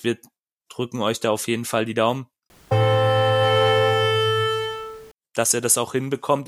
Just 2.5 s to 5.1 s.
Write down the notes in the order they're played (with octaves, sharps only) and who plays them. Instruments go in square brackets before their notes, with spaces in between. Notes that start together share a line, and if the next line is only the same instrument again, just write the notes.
[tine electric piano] A2 [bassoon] C4 [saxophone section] A4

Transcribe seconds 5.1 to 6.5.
dass ihr das auch hinbekommt.